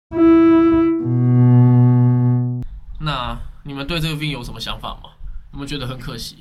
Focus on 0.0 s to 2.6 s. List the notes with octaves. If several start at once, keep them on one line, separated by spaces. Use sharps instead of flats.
E4
B2